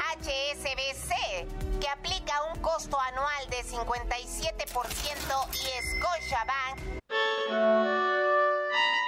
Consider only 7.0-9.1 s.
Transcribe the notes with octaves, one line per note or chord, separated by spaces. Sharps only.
A4 C#5
A3 F#4
D5
A#5 B5